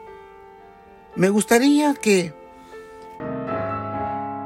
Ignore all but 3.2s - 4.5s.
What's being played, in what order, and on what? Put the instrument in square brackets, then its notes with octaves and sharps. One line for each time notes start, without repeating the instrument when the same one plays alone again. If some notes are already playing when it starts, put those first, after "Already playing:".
Already playing: [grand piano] C2 C3 D#3 A3 D#4
G#2 F#3 C#4 E5 E6
E5 E6
C#3 G#3 C#4